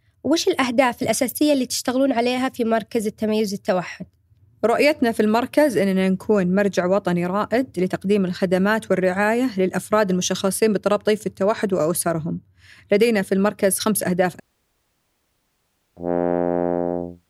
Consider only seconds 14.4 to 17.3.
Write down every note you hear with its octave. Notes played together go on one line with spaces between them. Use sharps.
F2